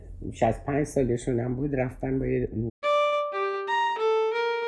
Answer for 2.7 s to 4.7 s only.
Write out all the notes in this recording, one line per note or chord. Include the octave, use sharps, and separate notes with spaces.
D5
G4
A#5
A4
A#4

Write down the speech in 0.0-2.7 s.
65 سالشون هم بود رفتن با یه